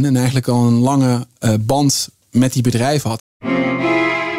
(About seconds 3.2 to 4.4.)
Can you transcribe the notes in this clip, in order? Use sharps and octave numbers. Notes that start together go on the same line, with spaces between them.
C3 F3 A#3 C4 C#4
E4 F4 G#4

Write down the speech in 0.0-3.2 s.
En eigenlijk al een lange eh, band met die bedrijven had.